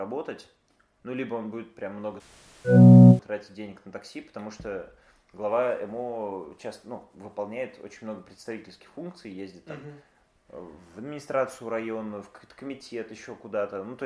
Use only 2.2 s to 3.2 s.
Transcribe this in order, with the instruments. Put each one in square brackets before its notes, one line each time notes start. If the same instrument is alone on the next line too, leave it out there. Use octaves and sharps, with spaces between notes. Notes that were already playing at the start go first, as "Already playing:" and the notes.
[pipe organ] B2 F#3 B3 B4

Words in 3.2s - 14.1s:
тратить денег на такси, потому что глава ему часто ну, выполняет очень много представительских функций, ездит там угу. в администрацию района, в комитет, еще куда-то. Ну, то